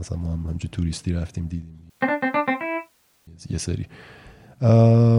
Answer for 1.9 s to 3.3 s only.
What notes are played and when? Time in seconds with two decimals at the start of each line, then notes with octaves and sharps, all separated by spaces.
2.02 C4
2.08 D4
2.22 C4
2.34 D4
2.48 C4
2.61 E4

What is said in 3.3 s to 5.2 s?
یه- سری.